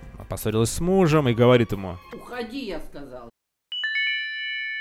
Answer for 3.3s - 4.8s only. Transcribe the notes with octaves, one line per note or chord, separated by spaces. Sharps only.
F#7
A6
C#7
D7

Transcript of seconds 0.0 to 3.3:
поссорилась с мужем и говорит ему, Уходи, я сказала.